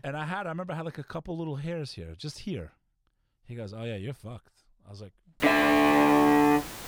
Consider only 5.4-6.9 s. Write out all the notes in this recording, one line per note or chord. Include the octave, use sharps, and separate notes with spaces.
D3 E5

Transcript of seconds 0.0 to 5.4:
and I had, I remember I had like a couple little hairs here, just here. He goes, "Oh yeah, you're fucked." I was like,